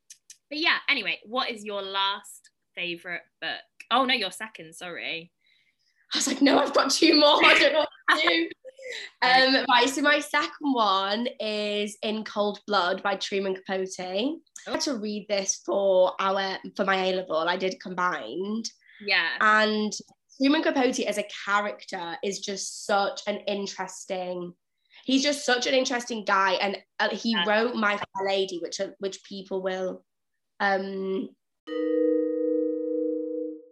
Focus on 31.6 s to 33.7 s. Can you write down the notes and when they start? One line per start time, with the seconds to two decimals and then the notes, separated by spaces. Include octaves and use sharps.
31.67 D#4 A#4 B4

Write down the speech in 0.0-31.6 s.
but yeah, anyway, what is your last favorite book? Oh no, your second, sorry. I was like, no, I've got two more. I don't know what to do. Um, right, so my second one is In Cold Blood by Truman Capote. I had to read this for our for my A level. I did combined, Yeah. and Truman Capote as a character is just such an interesting. He's just such an interesting guy, and uh, he Yeah. wrote My Fair Lady, which uh, which people will um